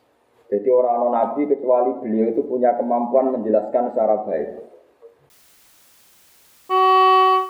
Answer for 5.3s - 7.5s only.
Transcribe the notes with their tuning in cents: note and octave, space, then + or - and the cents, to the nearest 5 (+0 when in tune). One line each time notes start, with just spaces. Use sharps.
F#4 +30